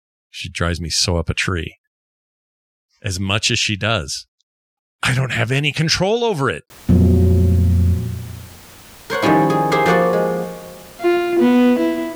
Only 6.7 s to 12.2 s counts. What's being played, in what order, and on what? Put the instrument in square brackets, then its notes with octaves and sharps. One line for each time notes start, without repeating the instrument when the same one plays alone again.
[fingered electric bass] F2 A#2 A3 [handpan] F3 F#3 B3
[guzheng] A#4 C5 C#5 F#5
D#3 F3 G3 C#4 E4
G#4
G4 G#4 A#4 C5 E5 F5
F3 A#3 F#4 D5 F#5
G#3
[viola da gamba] F4
B3
E4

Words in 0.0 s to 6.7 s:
She drives me so up a tree. As much as she does, I don't have any control over it.